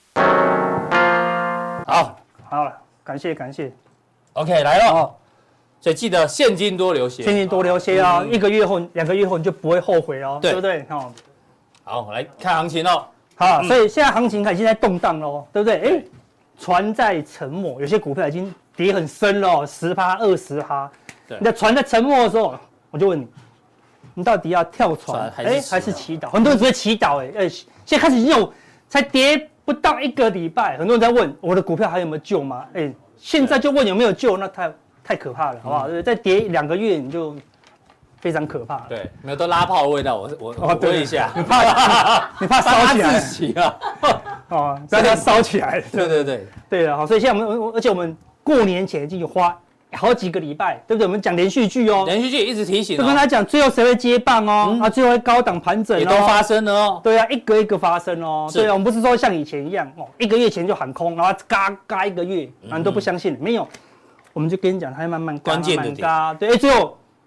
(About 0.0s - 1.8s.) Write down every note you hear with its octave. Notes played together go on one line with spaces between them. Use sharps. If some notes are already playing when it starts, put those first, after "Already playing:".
C3 D#3 F#3 A3 C#4
F3 A#3 F4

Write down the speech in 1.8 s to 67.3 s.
好，好了，感谢感谢。OK，来了。所以记得现金多留些，现金多留些啊！一个月后、两个月后你就不会后悔哦，对不对？好，好，来看行情哦。好，所以现在行情它已经在动荡喽，对不对？哎，船在沉没，有些股票已经跌很深了，十趴、二十趴。你的船在沉没的时候，我就问你，你到底要跳船，哎，还是祈祷？很多人只会祈祷，哎，哎，现在开始有，才跌不到一个礼拜，很多人在问我的股票还有没有救吗？哎，现在就问有没有救，那太太可怕了，好不好？再跌两个月你就非常可怕了。对，没有都拉炮的味道，我我我问一下，你怕你怕 烧起来。啊？哦， 大家烧起来。对对对。对啊，好，所以现在我们而且我们过年前已经有花。好几个礼拜，对不对？我们讲连续剧哦，连续剧一直提醒，就跟他讲最后谁会接棒哦，啊，最后会高档盘整也都发生了哦，对啊，一个一个发生哦，对啊，我们不是说像以前一样哦，一个月前就喊空，然后嘎嘎一个月，啊，都不相信，没有，我们就跟你讲，它会慢慢关键的点，对，最后